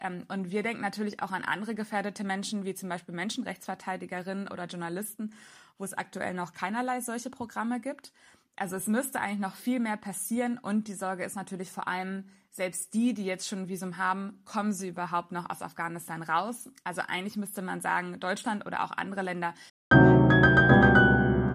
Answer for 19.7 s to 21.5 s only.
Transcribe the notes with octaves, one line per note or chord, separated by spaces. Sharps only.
D2 C3 D#3 F#3 G6
G#6
G6
G6
C#2 B2 G3 G#6
G6
F#6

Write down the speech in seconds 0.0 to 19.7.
Ähm, und wir denken natürlich auch an andere gefährdete Menschen, wie zum Beispiel Menschenrechtsverteidigerinnen oder Journalisten, wo es aktuell noch keinerlei solche Programme gibt. Also es müsste eigentlich noch viel mehr passieren und die Sorge ist natürlich vor allem, selbst die, die jetzt schon ein Visum haben, kommen sie überhaupt noch aus Afghanistan raus? Also eigentlich müsste man sagen, Deutschland oder auch andere Länder